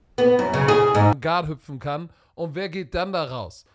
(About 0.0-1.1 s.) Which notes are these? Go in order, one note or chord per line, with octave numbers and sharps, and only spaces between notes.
B3
F#2
C#3
G#4
G#2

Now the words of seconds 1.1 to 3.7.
den Guard hüpfen kann. Und wer geht dann da raus?